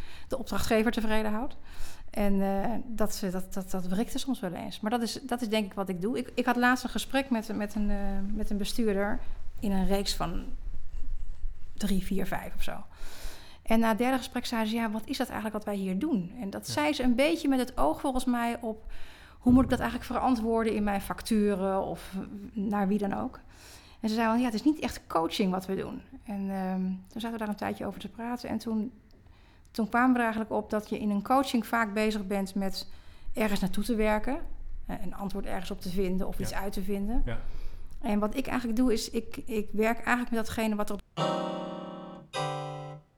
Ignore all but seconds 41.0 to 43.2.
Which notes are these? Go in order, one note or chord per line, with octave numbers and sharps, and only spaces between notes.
E3 F#3 A3 C4 D4 D#4
D3 G4 B4 C5 D#6